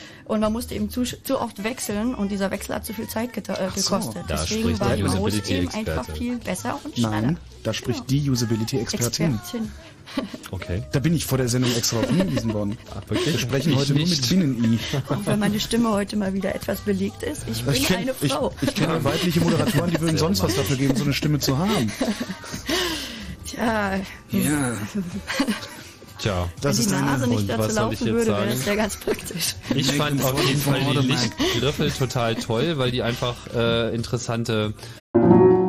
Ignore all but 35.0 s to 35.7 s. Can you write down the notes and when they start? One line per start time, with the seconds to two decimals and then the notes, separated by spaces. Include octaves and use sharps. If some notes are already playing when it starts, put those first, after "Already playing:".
35.15 A#2
35.22 F3
35.30 F#3